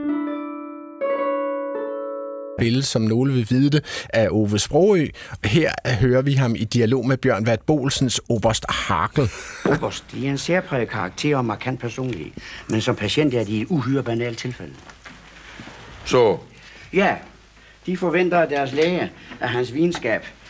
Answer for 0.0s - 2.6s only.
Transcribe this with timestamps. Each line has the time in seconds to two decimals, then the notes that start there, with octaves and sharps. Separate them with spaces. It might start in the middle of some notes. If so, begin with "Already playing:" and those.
Already playing: D4
0.09 E4
0.27 D5
1.01 C#5
1.10 B4
1.18 C#5
1.75 A4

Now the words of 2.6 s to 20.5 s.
spilles, som nogle vil vide det, af Ove Sprogø. Her hører vi ham i dialog med Bjørn Vert Bolsens Oberst Harkel. Oberst, de er en særpræget karakter og markant personlighed, men som patient er de et uhyre banalt tilfælde. Så? Ja, de forventer af deres læge, at hans videnskab